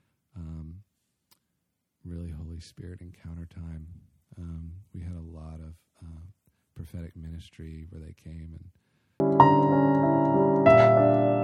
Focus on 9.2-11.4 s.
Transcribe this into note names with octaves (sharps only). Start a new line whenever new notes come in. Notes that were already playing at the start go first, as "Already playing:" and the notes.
Already playing: D3 G3 C#4 E4
D3 A#5
C#4
E4
G3
A#2 E5
D4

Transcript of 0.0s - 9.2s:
um, really Holy Spirit encounter time. Um, we had a lot of uh, prophetic ministry where they came and